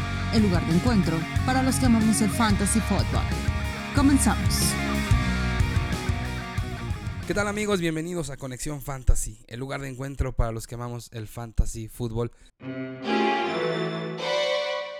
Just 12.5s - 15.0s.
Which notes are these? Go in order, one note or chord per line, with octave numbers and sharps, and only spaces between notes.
C3
A3 A#3 C#4 F4 G4 G#4
E3 F#3 A3 A6
C5 D5 F#5 B5 C#6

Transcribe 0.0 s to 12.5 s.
el lugar de encuentro para los que amamos el fantasy football. Comenzamos. ¿Qué tal amigos? Bienvenidos a Conexión Fantasy, el lugar de encuentro para los que amamos el fantasy fútbol.